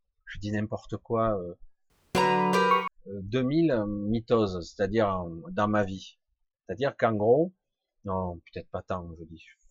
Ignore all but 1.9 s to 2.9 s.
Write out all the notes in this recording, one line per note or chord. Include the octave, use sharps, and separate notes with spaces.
D3 F#3 B4 A#5
G4 A#4 B4
C#6